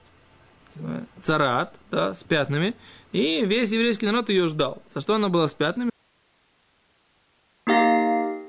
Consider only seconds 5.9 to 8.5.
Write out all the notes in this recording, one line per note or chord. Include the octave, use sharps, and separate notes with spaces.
A#3 D#4 G4 F5 A#6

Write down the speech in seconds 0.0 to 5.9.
э, царат, да, с пятнами, и весь еврейский народ ее ждал. За что она была с пятнами?